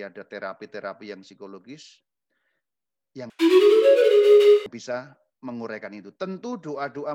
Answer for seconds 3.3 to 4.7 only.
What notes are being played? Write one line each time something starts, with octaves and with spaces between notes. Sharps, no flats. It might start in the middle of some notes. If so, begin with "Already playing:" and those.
E4
F#4
G#4
A4
C#5
B4
A4
G#4
G#4
G#4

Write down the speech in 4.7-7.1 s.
bisa menguraikan itu. Tentu doa-doa